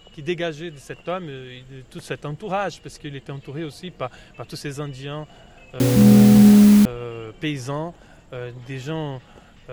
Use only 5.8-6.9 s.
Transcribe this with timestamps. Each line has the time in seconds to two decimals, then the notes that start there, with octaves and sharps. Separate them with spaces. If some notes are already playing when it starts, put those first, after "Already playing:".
Already playing: B2 C#4 G#4
5.96 G#3
6.35 G#3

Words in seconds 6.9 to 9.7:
paysans, des gens